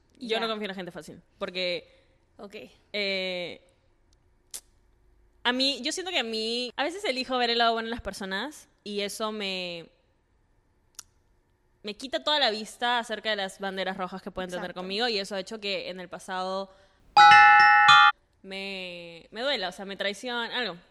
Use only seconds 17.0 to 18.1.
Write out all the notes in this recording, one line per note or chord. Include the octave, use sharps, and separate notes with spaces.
G#5 E6 F#6 B6
A6 A#6 C7 E7 F#7
A#6
D6 D#6 F6 D#7 G7